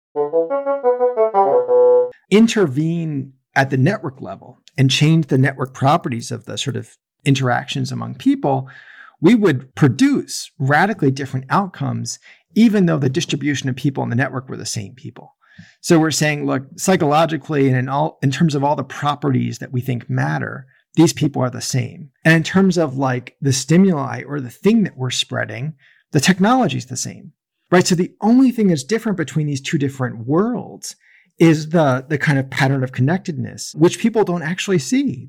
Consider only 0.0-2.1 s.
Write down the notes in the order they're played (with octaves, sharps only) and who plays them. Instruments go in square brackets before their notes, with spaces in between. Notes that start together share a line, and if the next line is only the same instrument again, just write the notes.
[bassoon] D3
E3
C#4
C#4
B3
B3
A3
G3
C#3
B2
B2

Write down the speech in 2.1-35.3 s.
intervene at the network level and change the network properties of the sort of interactions among people, we would produce radically different outcomes, even though the distribution of people in the network were the same people. So we're saying, look, psychologically and in all, in terms of all the properties that we think matter, these people are the same. And in terms of like the stimuli or the thing that we're spreading, the technology is the same right? So the only thing that's different between these two different worlds is the, the kind of pattern of connectedness, which people don't actually see.